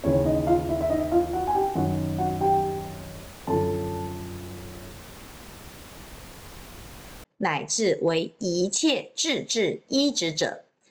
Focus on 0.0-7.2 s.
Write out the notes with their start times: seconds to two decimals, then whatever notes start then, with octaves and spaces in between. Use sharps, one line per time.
0.04 D#2 C#3 E3 C#4 C#5
0.25 D#4 D#5
0.47 F4 F5
0.69 E4 E5
0.81 E5
0.90 D#4 D#5
1.11 F4 F5
1.33 F#4 F#5
1.47 G#5
1.55 G4 G5
1.75 F#2 D#3 F#4 F#5
2.18 F#4 F#5
2.41 G4 G5
3.47 F#2 D3 F3 A4 A5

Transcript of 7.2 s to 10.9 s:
乃至为一切智智依止者，